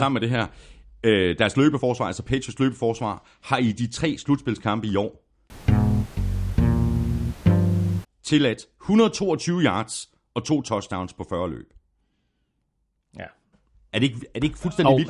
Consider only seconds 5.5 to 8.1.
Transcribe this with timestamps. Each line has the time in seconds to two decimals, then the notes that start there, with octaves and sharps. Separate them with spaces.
5.68 E1 G#2 B2
6.17 F#1
6.58 B1 E2 A#2
7.46 G2 F3